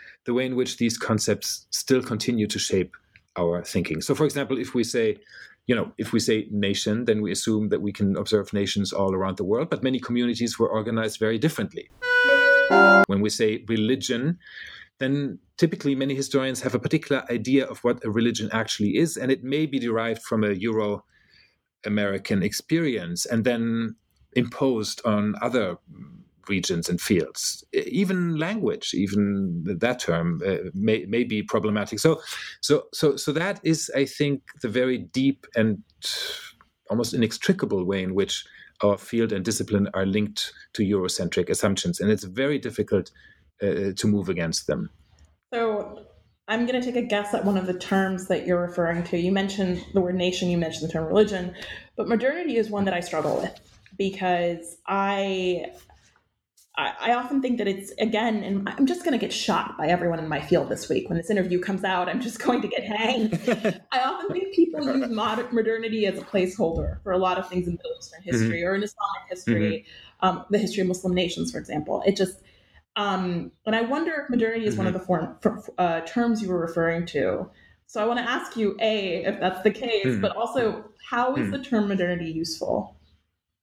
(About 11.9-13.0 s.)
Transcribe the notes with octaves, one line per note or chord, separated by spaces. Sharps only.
B4
C#4 C#5
G3 C#4 F4 D5 F5 F#5 A#5